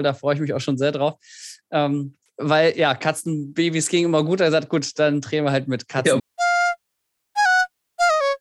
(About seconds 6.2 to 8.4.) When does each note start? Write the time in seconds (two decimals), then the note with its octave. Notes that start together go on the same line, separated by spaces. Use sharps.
6.39 F5
7.36 G#5
7.45 F#5
7.99 F5
8.10 D#5
8.21 C#5